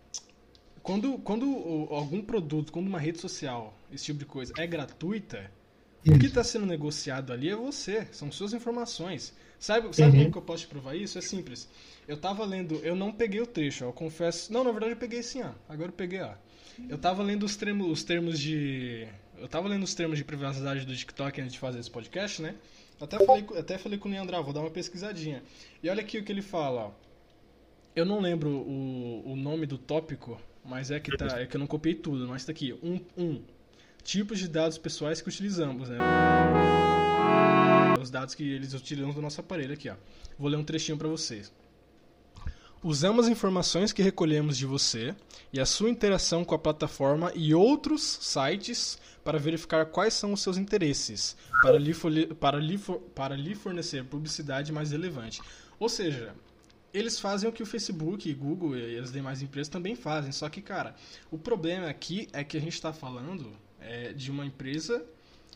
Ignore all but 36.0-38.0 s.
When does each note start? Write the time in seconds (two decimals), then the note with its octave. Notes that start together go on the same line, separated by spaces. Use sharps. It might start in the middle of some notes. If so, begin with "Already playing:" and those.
Already playing: E2 D#3 F#3 B3 F#4
36.54 G#4
37.17 C#3 F#3 A3 E4